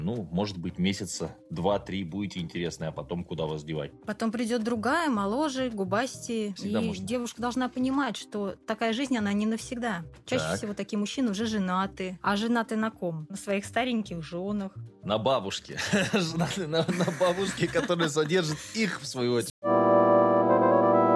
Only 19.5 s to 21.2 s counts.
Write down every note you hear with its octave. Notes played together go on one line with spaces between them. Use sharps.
A#2 G3 B3 E4 D5
C5
C5
C#5
D5
E5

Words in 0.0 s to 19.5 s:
Ну, может быть, месяца 2-3 будете интересны, а потом куда вас девать? Потом придет другая, моложе, губастее. Всегда и можно. девушка должна понимать, что такая жизнь, она не навсегда. Чаще так. всего такие мужчины уже женаты. А женаты на ком? На своих стареньких женах. На бабушке. Женаты на, на бабушке, которая содержит их, в свою очередь.